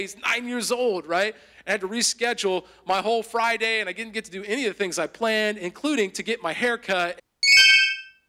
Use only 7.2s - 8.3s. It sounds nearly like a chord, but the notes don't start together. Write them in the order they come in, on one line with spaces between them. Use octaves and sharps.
C#7 D#7 E7 G6